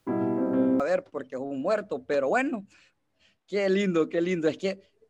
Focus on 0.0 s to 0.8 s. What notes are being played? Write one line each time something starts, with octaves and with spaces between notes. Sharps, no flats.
B2 G3 E4
B2 G3 C4
C4